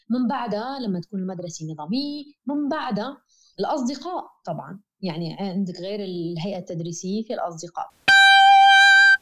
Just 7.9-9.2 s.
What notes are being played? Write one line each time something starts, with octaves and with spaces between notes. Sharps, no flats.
G5